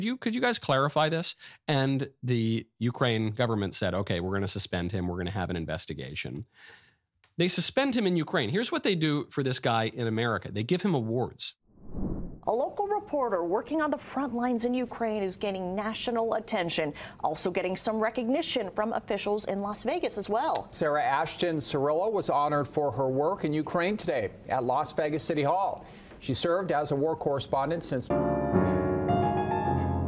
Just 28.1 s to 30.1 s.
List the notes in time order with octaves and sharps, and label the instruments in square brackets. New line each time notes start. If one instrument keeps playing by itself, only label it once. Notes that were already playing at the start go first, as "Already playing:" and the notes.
Already playing: [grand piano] D2 C#3 F3 D5
G#1 F#2 D3 F#3
G#1 F#2 C#3 F#3 F5
G#5
G#5
A5
F1 F2 C#3 G#3 G#5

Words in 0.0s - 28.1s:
you could you guys clarify this? And the Ukraine government said, okay, we're going to suspend him. We're going to have an investigation. They suspend him in Ukraine. Here's what they do for this guy in America they give him awards. A local reporter working on the front lines in Ukraine is gaining national attention, also getting some recognition from officials in Las Vegas as well. Sarah Ashton Cirillo was honored for her work in Ukraine today at Las Vegas City Hall. She served as a war correspondent since